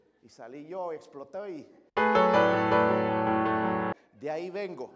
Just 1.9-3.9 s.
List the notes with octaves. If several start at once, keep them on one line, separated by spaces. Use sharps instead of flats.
A3 G#4 B4
F#3 A4 C#5
A2 B4 D5
A2
A3 B4 D5
F#3
A2
A2
A3
F#3